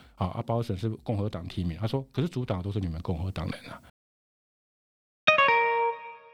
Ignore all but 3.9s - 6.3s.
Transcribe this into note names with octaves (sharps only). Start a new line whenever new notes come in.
D#5
C#5
A#4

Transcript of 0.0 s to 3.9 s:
啊，啊鲍森是共和党提名，他说，可是主党都是你们共和党人啊。